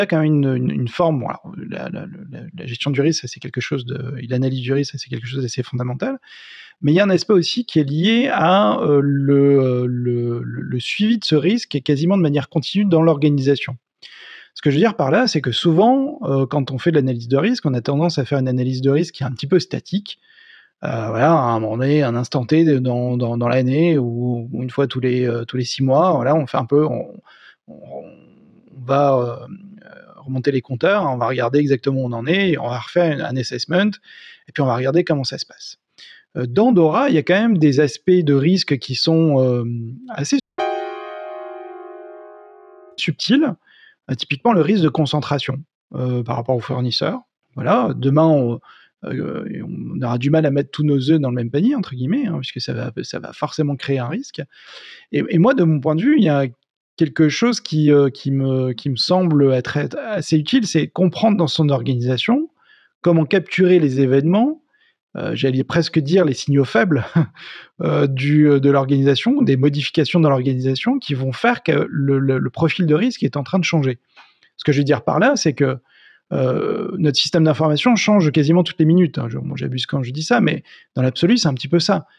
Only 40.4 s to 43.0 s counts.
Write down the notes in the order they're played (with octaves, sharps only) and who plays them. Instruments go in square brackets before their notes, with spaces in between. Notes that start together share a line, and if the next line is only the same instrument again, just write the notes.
[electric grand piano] F4 F#4 G#4 D#5 F#5 G5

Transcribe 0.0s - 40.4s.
a quand même une, forme. la, gestion du risque, c'est quelque chose de, l'analyse du risque, c'est quelque chose d'assez fondamental. Mais il y a un aspect aussi qui est lié à euh, le, suivi de ce risque et quasiment de manière continue dans l'organisation. Ce que je veux dire par là, c'est que souvent, quand on fait de l'analyse de risque, on a tendance à faire une analyse de risque qui est un petit peu statique euh, voilà, à un moment donné, un instant T dans, dans, dans l'année ou, une fois tous les euh, tous les six mois, voilà, on fait un peu, on, on, va euh, remonter les compteurs, on va regarder exactement où on en est, on va refaire un assessment, et puis on va regarder comment ça se passe. Dans Dora, il y a quand même des aspects de risque qui sont assez